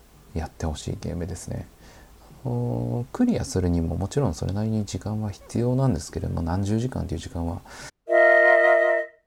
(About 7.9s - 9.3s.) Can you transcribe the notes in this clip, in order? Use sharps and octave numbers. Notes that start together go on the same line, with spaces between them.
F4 A#4 D#5 E5